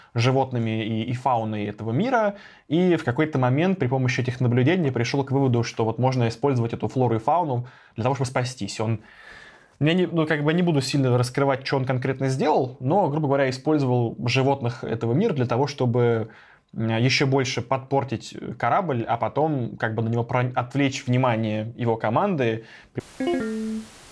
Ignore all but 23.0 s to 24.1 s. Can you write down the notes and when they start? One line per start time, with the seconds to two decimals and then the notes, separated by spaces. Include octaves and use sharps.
23.20 C4
23.27 F4
23.33 C4
23.40 A3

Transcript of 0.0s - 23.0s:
животными и, и фауной этого мира, и в какой-то момент при помощи этих наблюдений пришел к выводу, что вот можно использовать эту флору и фауну для того, чтобы спастись. Он я не, ну, как бы не буду сильно раскрывать, что он конкретно сделал, но, грубо говоря, использовал животных этого мира для того, чтобы еще больше подпортить корабль, а потом как бы на него отвлечь внимание его команды при